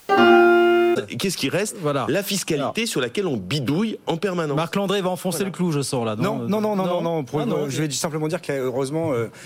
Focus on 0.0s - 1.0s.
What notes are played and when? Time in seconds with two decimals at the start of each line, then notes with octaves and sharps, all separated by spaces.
0.09 G4
0.16 A#2 F4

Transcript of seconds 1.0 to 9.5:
Qu'est-ce qui reste voilà. La fiscalité sur laquelle on bidouille en permanence. Marc Landré va enfoncer le clou, je sens là. Non, non, non, non, non. non, je vais simplement dire qu'heureusement, euh,